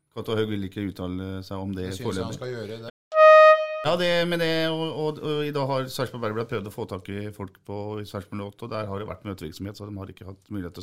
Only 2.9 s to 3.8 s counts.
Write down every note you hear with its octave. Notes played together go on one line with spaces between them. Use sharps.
D#5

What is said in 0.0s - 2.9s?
Cato Haug vil ikke uttale seg om det Jeg synes han skal gjøre det.